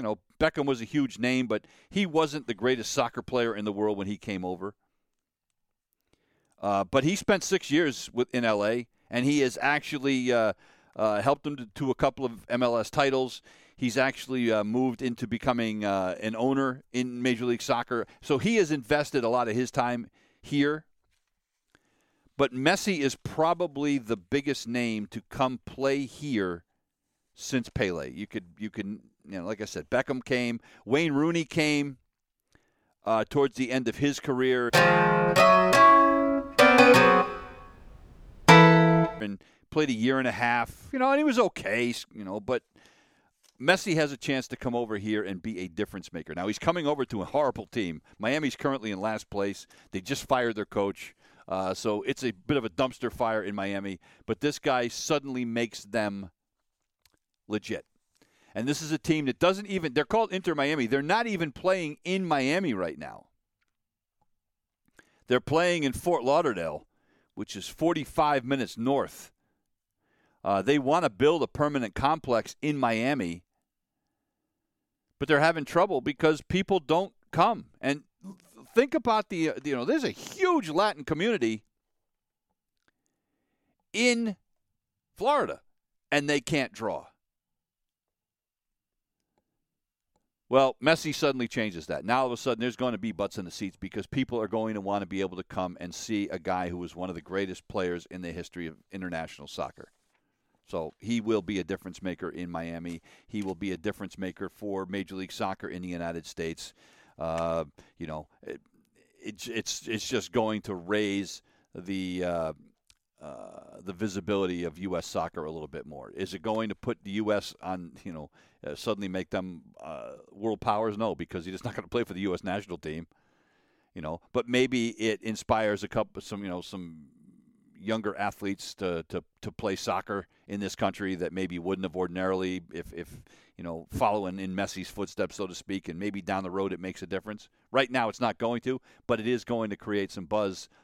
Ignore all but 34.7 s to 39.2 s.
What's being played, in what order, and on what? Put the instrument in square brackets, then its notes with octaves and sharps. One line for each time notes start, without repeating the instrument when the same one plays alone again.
[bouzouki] D#3 F3 F#3 G#3
F#3 D#5 E5
C#4 E4
B3 C4 A#4 D5
B3 C#4 B4 G5
F#3 B3 C4 G#4
[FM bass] E3 [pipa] A#3 B4 [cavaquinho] E4 A4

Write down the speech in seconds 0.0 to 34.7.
know Beckham was a huge name, but he wasn't the greatest soccer player in the world when he came over. Uh, but he spent six years with, in LA, and he has actually uh, uh, helped them to, to, a couple of MLS titles. He's actually uh, moved into becoming uh, an owner in Major League Soccer. So he has invested a lot of his time here. But Messi is probably the biggest name to come play here since Pele. You could you can you know like I said, Beckham came, Wayne Rooney came uh, towards the end of his career